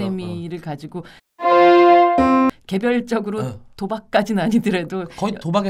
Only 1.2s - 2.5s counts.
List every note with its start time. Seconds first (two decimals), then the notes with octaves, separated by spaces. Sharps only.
1.43 F4 C5 F5
2.18 C4